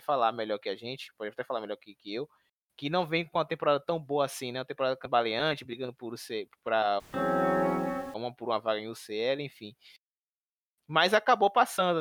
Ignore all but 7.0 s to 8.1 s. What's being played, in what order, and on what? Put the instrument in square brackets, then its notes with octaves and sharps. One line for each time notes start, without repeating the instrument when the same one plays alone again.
[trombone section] E2 F#3 [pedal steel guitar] C4 [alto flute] C#4